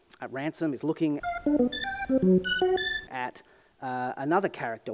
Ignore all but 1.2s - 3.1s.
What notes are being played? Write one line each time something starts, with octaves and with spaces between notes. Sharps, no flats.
F5
D4
B3
A6
G5
C4
F#3
F#6
F#4
A6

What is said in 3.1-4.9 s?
at uh, another character,